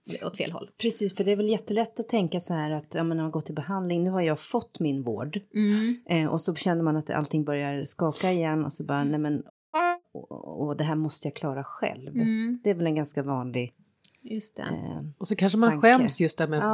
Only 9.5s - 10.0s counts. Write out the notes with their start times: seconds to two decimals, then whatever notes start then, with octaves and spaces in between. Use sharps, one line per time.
9.74 D#4
9.80 F4